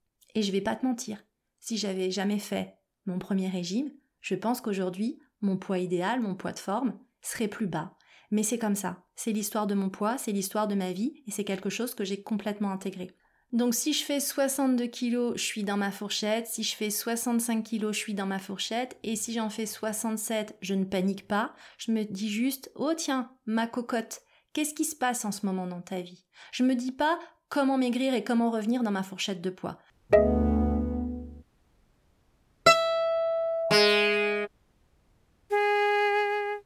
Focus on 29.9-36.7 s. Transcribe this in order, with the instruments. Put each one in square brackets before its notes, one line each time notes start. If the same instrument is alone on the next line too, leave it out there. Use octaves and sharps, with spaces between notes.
[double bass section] D2 B3 [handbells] G#4 D#5 E5
[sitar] E5
G#3
[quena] G#4